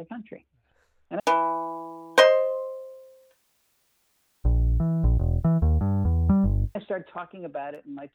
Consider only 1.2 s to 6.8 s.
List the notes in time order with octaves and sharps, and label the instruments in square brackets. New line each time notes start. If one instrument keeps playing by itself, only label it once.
[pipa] E3
C5 D#5 C6
[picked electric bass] A#1
E3
A#1
E1
E3
D#2
G2
E2
G3
G1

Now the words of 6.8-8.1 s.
I started talking about it in my